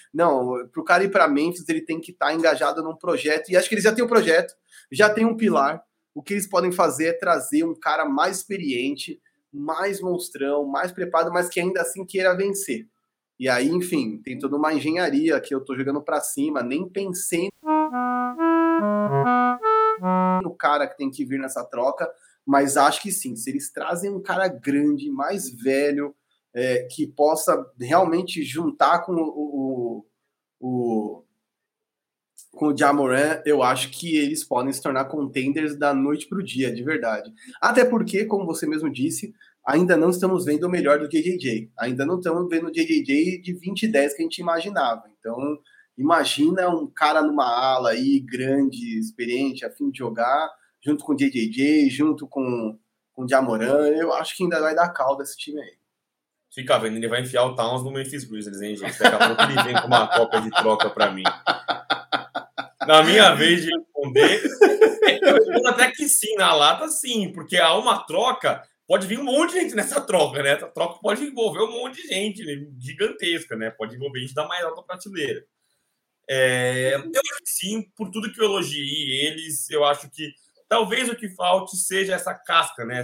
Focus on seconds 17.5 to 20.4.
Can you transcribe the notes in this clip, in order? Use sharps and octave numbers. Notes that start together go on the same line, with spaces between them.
D#4
B3
E4
G#3
C#3
B3
A4
F#3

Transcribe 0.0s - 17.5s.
Não, para o cara ir para Memphis, ele tem que estar tá engajado num projeto. E acho que eles já têm um projeto, já tem um pilar. O que eles podem fazer é trazer um cara mais experiente, mais monstrão, mais preparado, mas que ainda assim queira vencer. E aí, enfim, tem toda uma engenharia que eu tô jogando para cima, nem pensei